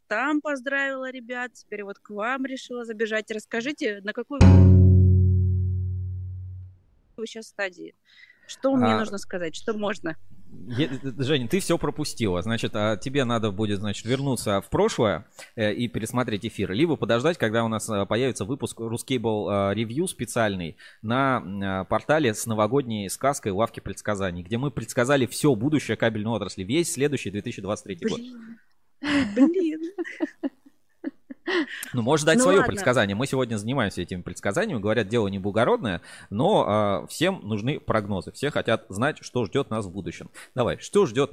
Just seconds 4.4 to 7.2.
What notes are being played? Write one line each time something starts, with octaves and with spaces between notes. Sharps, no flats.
F#2 C3